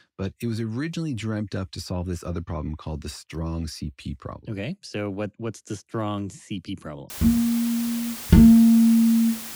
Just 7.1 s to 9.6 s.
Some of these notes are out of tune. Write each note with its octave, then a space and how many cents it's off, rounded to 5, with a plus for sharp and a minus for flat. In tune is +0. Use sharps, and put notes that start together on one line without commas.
A#3 +5
A#3 -35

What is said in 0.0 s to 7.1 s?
But it was originally dreamt up to solve this other problem called the strong CP problem. Okay. So what what's the strong CP problem?